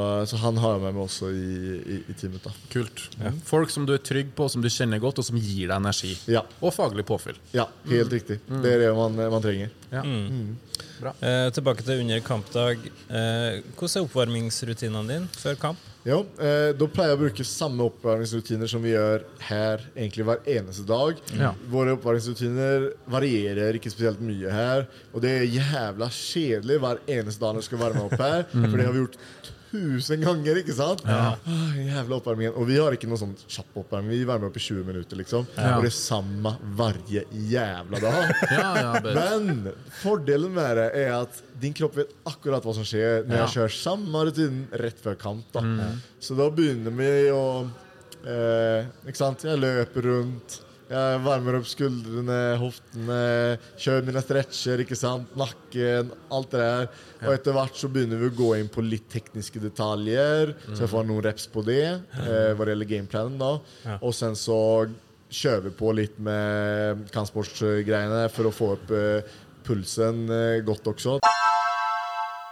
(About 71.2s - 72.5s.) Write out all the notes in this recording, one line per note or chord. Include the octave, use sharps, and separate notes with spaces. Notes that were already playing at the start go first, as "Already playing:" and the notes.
F5 A5 B5 C#6 E6 G6